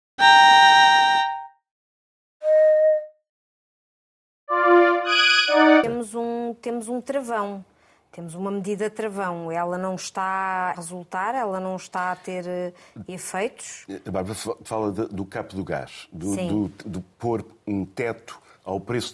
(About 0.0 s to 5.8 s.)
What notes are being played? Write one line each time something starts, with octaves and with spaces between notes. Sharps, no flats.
G5 A#5
D#5
F4 D5
D#6 F#6 G#6 D7 D#7
D#4 D5 F#5